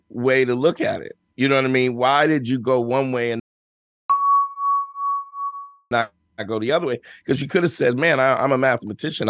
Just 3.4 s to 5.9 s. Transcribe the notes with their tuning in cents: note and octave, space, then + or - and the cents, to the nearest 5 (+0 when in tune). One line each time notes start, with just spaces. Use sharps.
C#6 +20